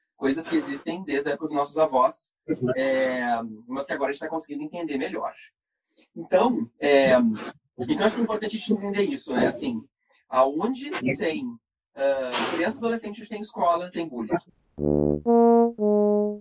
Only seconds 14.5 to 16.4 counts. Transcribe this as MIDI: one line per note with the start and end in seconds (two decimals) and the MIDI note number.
14.79 15.13 38
15.27 15.65 58
15.80 16.35 56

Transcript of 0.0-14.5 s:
Coisas que existem desde a época dos nossos avós, é, mas que agora a gente está conseguindo entender melhor. Então, é, então, acho que é importante a gente entender isso, né? Assim, aonde tem uh, criança e adolescente, tem escola, tem bullying,